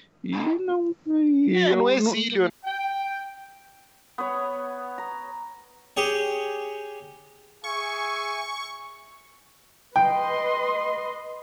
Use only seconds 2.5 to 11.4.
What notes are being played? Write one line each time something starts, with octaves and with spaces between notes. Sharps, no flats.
G5
B3 B4 C#5
A#5
G4 G#4 C#5
G#4 E5 G#5 C#6
B4 D#5 G5 C6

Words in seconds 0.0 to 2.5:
E não. E é, no exílio, não...